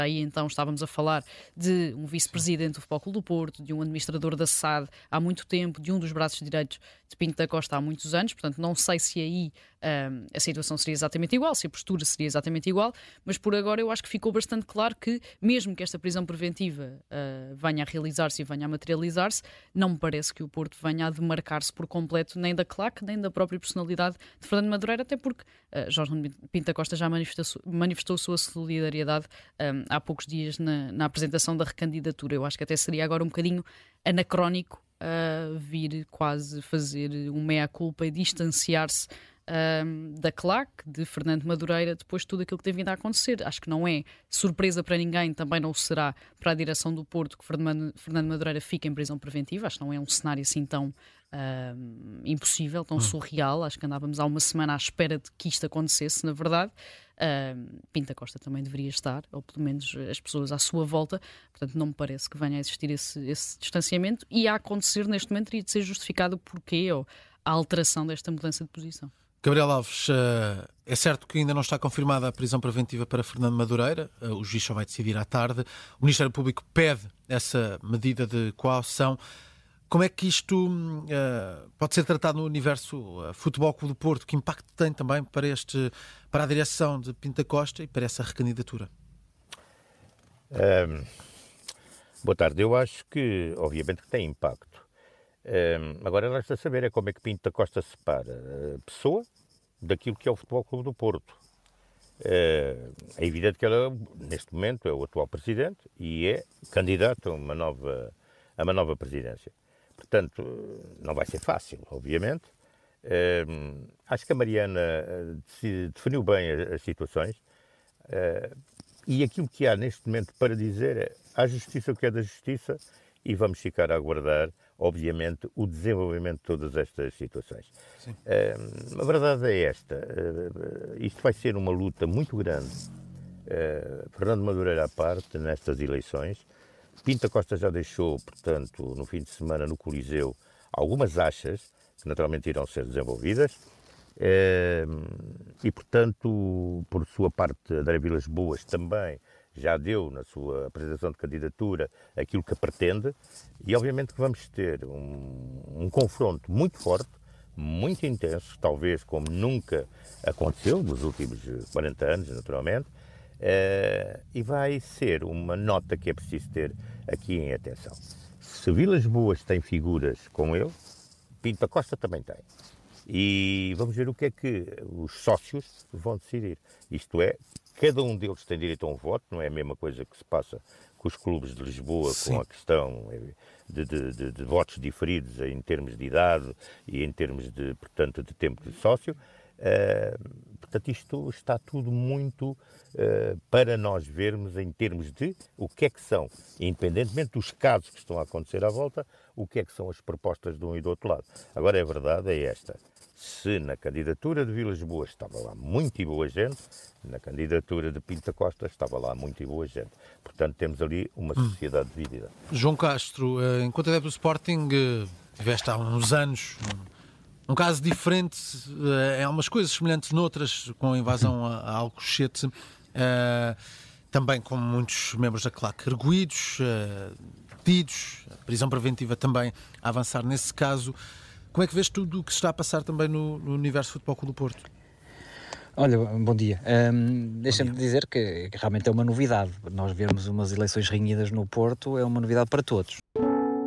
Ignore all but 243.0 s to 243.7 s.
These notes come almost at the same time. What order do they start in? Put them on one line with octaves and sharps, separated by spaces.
A4 B3 C#4